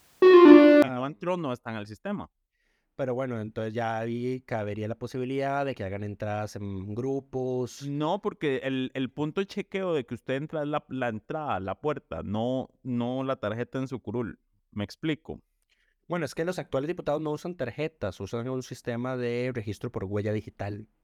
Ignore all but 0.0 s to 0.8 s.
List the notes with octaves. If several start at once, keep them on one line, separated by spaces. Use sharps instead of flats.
F#4
F4
D4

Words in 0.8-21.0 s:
Si no entró, no está en el sistema. Pero bueno, entonces ya ahí cabería la posibilidad de que hagan entradas en grupos. No, porque el, el punto de chequeo de que usted entra es la, la, entrada, la puerta, no, no la tarjeta en su curul. Me explico. Bueno, es que los actuales diputados no usan tarjetas, usan un sistema de registro por huella digital.